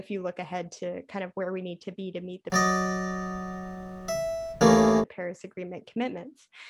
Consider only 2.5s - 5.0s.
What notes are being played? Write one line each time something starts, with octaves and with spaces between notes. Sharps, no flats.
F#3 D5 D#5
E5
D#2 D#3 E3 A3 A#3 C#4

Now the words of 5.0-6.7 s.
Paris Agreement commitments.